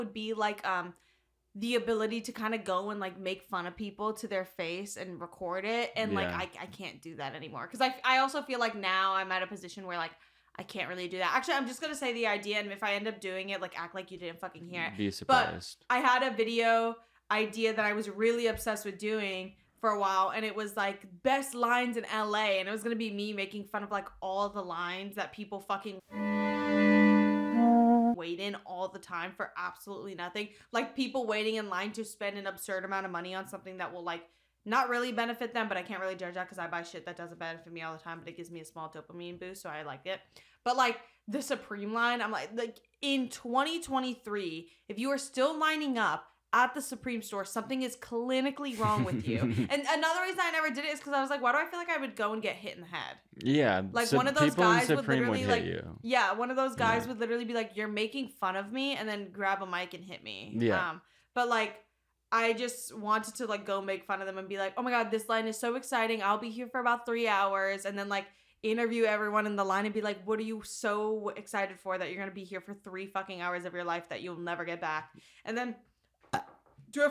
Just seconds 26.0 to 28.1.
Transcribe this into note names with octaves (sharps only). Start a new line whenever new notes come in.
G#3 D4 B4
A#3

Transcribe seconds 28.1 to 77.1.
wait in all the time for absolutely nothing. Like people waiting in line to spend an absurd amount of money on something that will like not really benefit them, but I can't really judge that because I buy shit that doesn't benefit me all the time, but it gives me a small dopamine boost, so I like it. But like the Supreme line, I'm like, like in 2023, if you are still lining up at the Supreme store, something is clinically wrong with you. and another reason I never did it is because I was like, why do I feel like I would go and get hit in the head? yeah, Like so one of those guys would literally hit like, you. yeah, one of those guys Yeah. would literally be like, you're making fun of me, and then grab a mic and hit me. Yeah. Um, but like. I just wanted to like go make fun of them and be like, oh my god, this line is so exciting. I'll be here for about three hours, and then like interview everyone in the line and be like, what are you so excited for that you're gonna be here for three fucking hours of your life that you'll never get back? And then do it